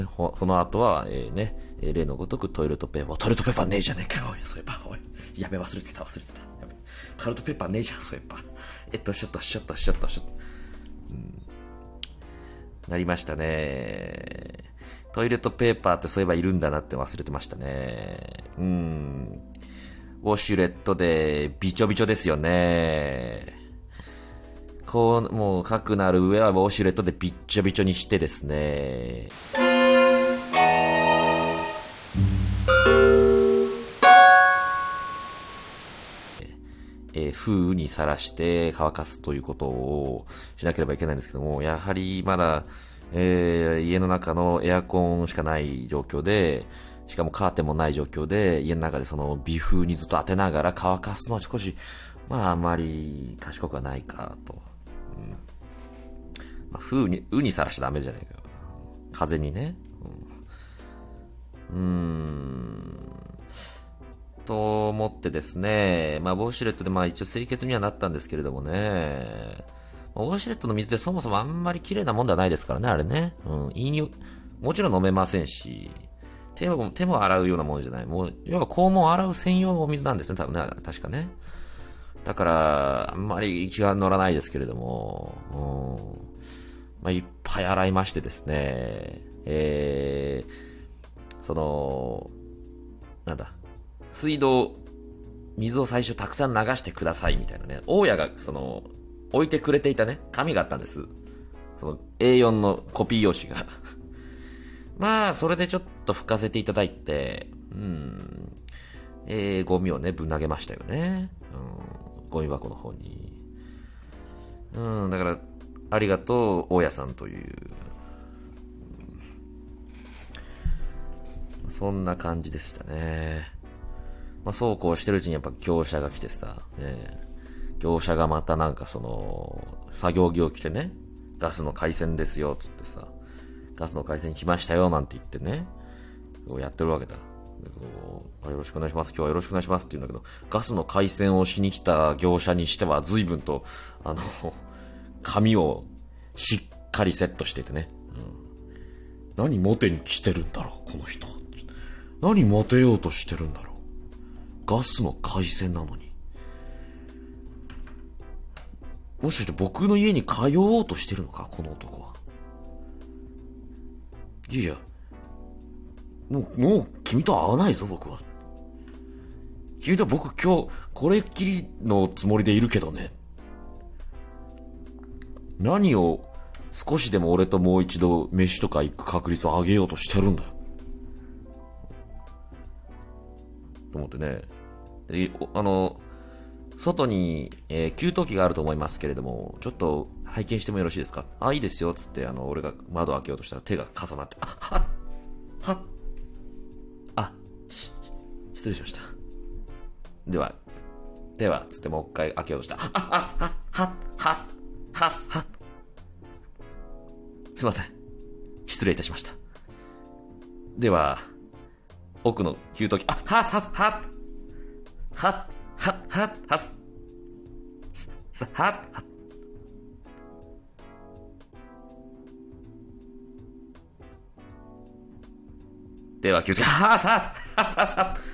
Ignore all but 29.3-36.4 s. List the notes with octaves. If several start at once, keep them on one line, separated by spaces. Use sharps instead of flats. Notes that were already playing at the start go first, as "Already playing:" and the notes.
B3 F4 C5 A5
E2 D#5 F#5 A5 A#5 C#6
B1 G2
C5 D#6 F6
A#3 G4 A#4
C#5 F#5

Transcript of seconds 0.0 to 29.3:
ほその後は、えー、ね、えー、例のごとくトイレットペーパー、トイレットペーパーねえじゃねえかよ、おい、そういえば、おい。やべ、忘れてた、忘れてた。やべ。トイレットペーパーねえじゃん、そういえば。えっと、しょっと、しょっと、しょっと、しょっと。うん。なりましたね。トイレットペーパーってそういえばいるんだなって忘れてましたね。うん。ウォシュレットで、びちょびちょですよね。こう、もう、かくなる上はウォシュレットでびっちょびちょにしてですね、